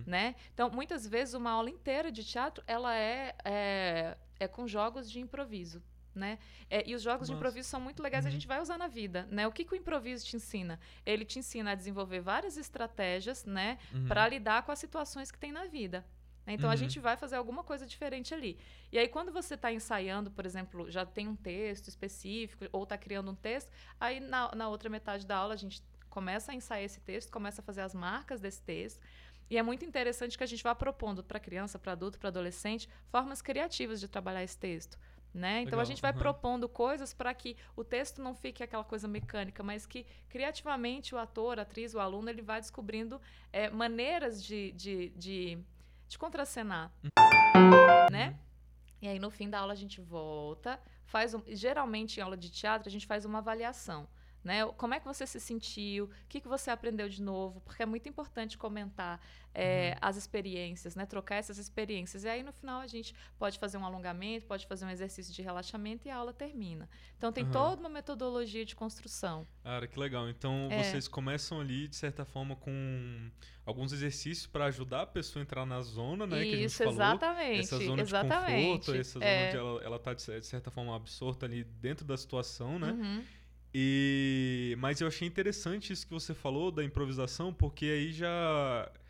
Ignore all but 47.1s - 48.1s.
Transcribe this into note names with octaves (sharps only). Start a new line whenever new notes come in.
A5
D7
F#3
C5
F5